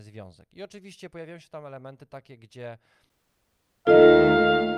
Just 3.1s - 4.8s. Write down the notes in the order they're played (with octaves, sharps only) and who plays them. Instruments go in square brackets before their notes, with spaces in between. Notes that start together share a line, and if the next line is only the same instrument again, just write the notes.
[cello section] D#2 D#3 A3 [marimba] F4 D#5 [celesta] A4 [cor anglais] F5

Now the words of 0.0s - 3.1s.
związek. I oczywiście pojawiają się tam elementy takie, gdzie